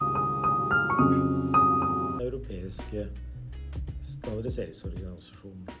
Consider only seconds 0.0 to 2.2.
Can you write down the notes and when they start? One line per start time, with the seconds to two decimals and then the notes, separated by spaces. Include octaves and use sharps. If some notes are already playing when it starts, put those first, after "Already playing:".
Already playing: C#2 D#6
0.15 D#6
0.44 D#6
0.71 F6
0.90 C#6
0.98 F2 C#3 F#3 D#6
1.54 D#6
1.82 D#6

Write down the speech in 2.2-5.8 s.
europeiske standardiseringsorganisasjonen.